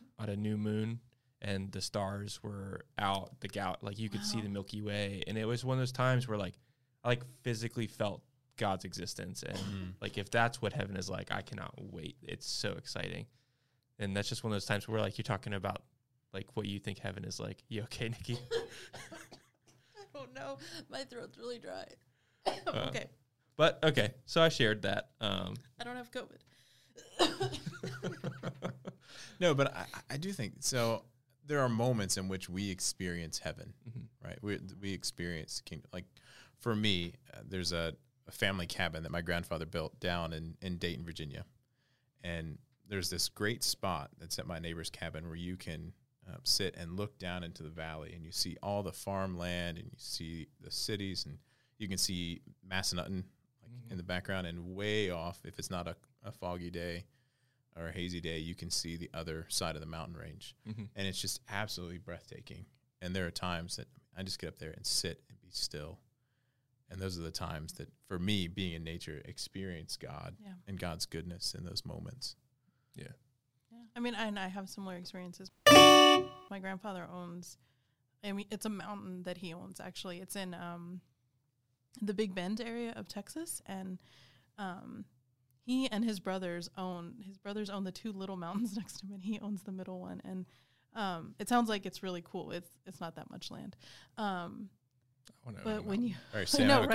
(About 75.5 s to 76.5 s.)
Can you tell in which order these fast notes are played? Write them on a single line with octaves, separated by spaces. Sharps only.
D5 D4 F#4